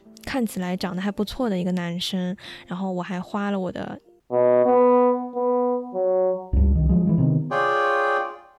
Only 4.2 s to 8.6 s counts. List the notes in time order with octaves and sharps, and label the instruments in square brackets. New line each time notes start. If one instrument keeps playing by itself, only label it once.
[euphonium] B2
B3
B3
F#3
[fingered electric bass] C#2 G2
C2 D#3
F3 F#3 G#3
E3 F3 G#3
C3 D#3 B3
[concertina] F4 G#4 C#5 D5 G5